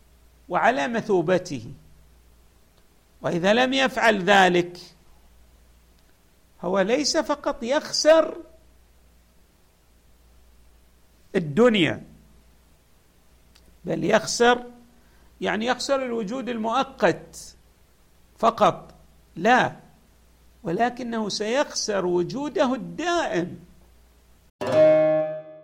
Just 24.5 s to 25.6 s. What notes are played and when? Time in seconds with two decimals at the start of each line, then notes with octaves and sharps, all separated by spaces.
24.61 G2
24.67 C3
24.72 D#3